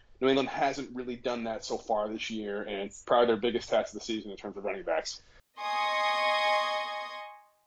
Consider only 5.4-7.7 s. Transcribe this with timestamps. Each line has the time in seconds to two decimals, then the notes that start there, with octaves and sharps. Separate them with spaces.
5.59 D#5 G#5 C6 C#6 D#6